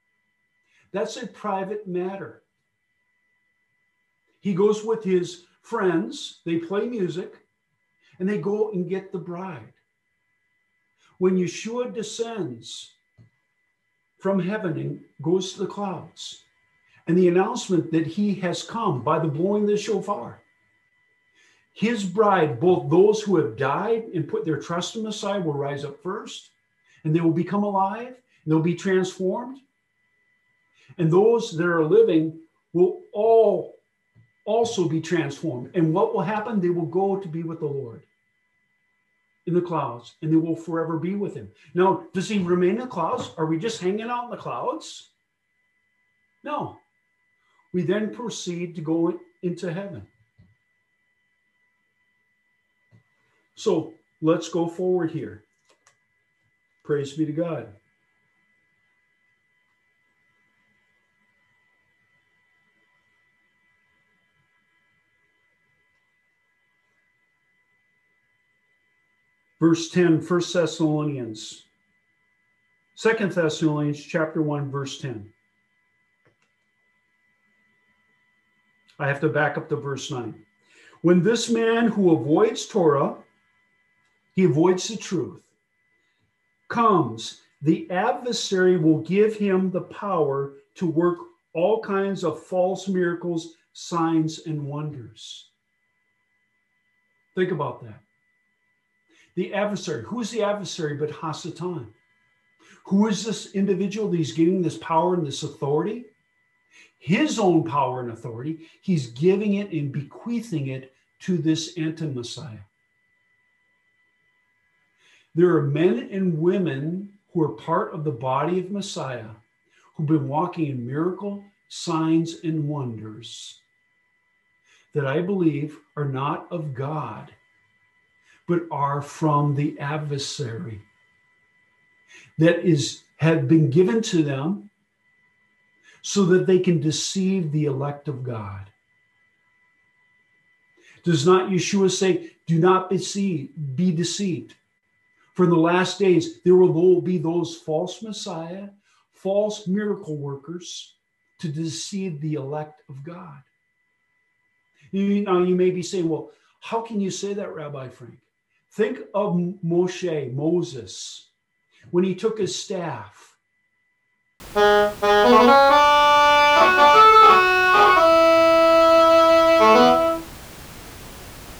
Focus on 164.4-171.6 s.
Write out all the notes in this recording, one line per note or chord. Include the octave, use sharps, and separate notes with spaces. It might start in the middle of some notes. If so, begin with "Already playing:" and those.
G#3
G#3
B3
A3
B3
C#4
D4
E4
F#4
D4
A4
A4
G#4
F#4
G#4
F#4
E4
A3
B3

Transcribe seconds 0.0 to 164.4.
that's a private matter. He goes with his friends, they play music, and they go and get the bride. When Yeshua descends from heaven and goes to the clouds, and the announcement that he has come by the blowing of the shofar, his bride, both those who have died and put their trust in the Messiah, will rise up first, and they will become alive, and they'll be transformed. And those that are living will all also be transformed. And what will happen? They will go to be with the Lord in the clouds, and they will forever be with him. Now, does he remain in the clouds? Are we just hanging out in the clouds? No. We then proceed to go into heaven. So let's go forward here. Praise be to God. Verse 10, 1 Thessalonians. 2 Thessalonians chapter 1, verse 10. I have to back up to verse 9. When this man who avoids Torah he avoids the truth, comes, the adversary will give him the power to work all kinds of false miracles, signs, and wonders. Think about that. The adversary, who's the adversary but Hasatan? Who is this individual that he's giving this power and this authority? His own power and authority. He's giving it and bequeathing it to this anti Messiah. There are men and women who are part of the body of Messiah who've been walking in miracle, signs, and wonders that I believe are not of God, but are from the adversary that is have been given to them so that they can deceive the elect of God. Does not Yeshua say, do not be deceived, be deceived? For in the last days, there will be those false Messiah, false miracle workers to deceive the elect of God. Know, you may be saying, well, how can you say that, Rabbi Frank? Think of Moshe, Moses, when he took his staff